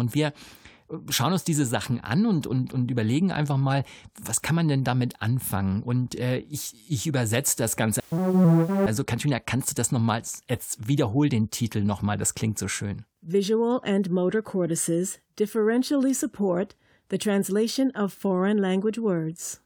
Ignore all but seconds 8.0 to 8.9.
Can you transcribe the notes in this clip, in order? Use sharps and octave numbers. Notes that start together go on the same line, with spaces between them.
E3
F#3
F#3
E3
G3